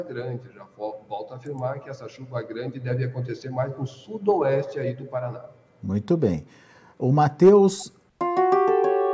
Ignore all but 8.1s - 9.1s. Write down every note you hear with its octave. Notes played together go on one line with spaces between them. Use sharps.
F4
F#4
G4
A4
C#5